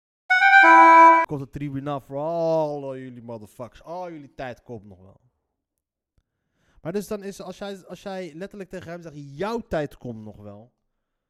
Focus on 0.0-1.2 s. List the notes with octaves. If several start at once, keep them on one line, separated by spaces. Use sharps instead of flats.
F#5
G5
G5
E4